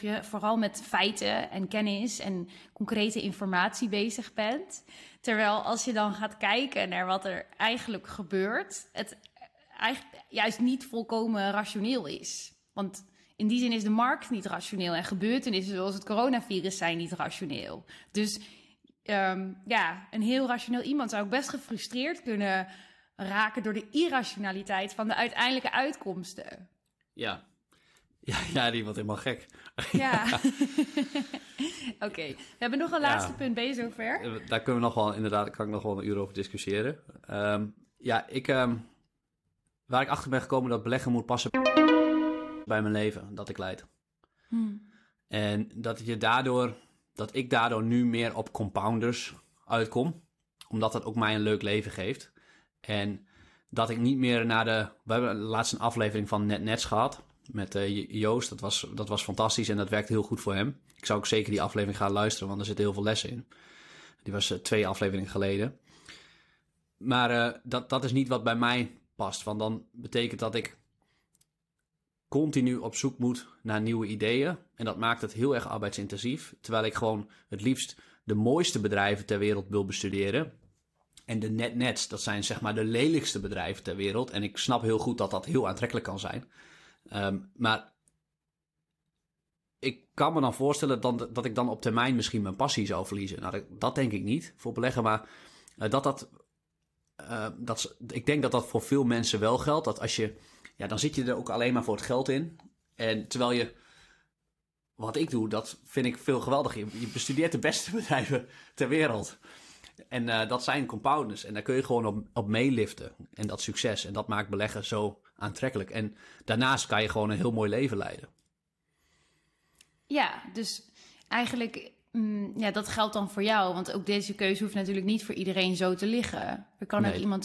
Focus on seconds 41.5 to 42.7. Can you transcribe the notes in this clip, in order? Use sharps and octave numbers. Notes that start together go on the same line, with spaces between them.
C4
D#5
D#4
B4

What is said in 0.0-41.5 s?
je vooral met feiten en kennis en concrete informatie bezig bent. Terwijl als je dan gaat kijken naar wat er eigenlijk gebeurt, het eigenlijk juist niet volkomen rationeel is. Want in die zin is de markt niet rationeel en gebeurtenissen zoals het coronavirus zijn niet rationeel. Dus Ehm, ja, een heel rationeel iemand zou ook best gefrustreerd kunnen raken door de irrationaliteit van de uiteindelijke uitkomsten. Ja. Ja, ja, die wordt helemaal gek. Ja. Oké, we hebben nog een laatste Ja. punt. Je zover? Eh, Daar kunnen we nog wel, inderdaad, kan ik nog wel een uur over discussiëren. Ehm, ja, ik, ehm, waar ik achter ben gekomen dat beleggen moet passen